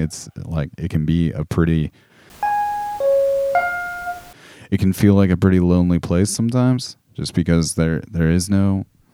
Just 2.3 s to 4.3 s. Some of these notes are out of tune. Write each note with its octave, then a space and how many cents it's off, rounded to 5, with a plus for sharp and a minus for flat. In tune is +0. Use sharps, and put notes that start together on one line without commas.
G#5 -10
C#5 -10
F5 +20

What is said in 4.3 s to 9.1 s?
it can feel like a pretty lonely place sometimes, just because there there is no